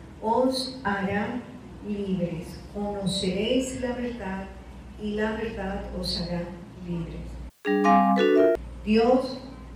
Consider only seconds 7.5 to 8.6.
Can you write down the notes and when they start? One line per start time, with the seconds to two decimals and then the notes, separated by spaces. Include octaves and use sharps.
7.65 G3 D4 G#4
7.84 G3 C4 F5 G#5 C6 D6
8.16 D4 F#4 A4 B4
8.36 F4 A#4 E5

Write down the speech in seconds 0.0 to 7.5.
os hará libres. Conoceréis la verdad y la verdad os hará libres.